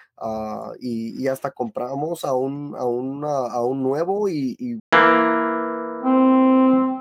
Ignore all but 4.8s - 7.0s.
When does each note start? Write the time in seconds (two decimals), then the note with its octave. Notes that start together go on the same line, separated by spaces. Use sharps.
4.93 E3 A#3
6.03 C4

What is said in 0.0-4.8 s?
uh, y, hasta compramos a un, a, a un nuevo y,